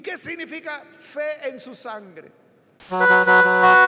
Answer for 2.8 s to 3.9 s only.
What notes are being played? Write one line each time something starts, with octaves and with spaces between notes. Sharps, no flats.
F#3
B4
F#3
F#3 B4
F#3
F#4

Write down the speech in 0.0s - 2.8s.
qué significa fe en su sangre?